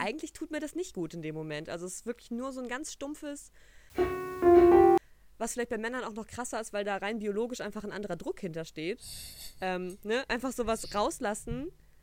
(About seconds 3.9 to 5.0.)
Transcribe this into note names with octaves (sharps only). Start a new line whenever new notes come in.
F#4
F4
F#4
G4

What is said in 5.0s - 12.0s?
was vielleicht bei Männern auch noch krasser ist, weil da rein biologisch einfach ein anderer Druck hintersteht. Ähm, ne? Einfach sowas rauslassen